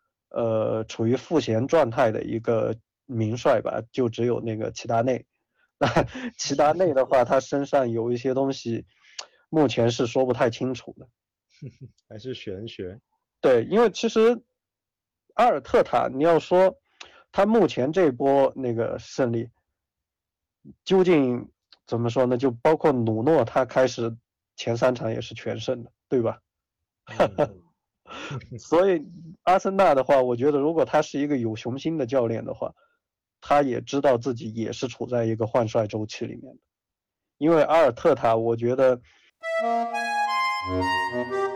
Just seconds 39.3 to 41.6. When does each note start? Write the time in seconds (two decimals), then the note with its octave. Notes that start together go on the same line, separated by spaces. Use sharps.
39.42 E5
39.61 A#3
39.93 G#5
40.27 C6
40.63 F#2
40.81 A#5
41.09 B2
41.30 G4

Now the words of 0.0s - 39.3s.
呃处于赋闲状态的一个名帅吧，就只有那个齐达内。那齐达内的话，他身上有一些东西，目前是说不太清楚的，还是玄学。对，因为其实阿尔特塔，你要说他目前这波那个胜利，究竟怎么说呢？就包括努诺，他开始前三场也是全胜的，对吧？所以阿森纳的话，我觉得如果他是一个有雄心的教练的话。他也知道自己也是处在一个换帅周期里面的，因为阿尔特塔，我觉得，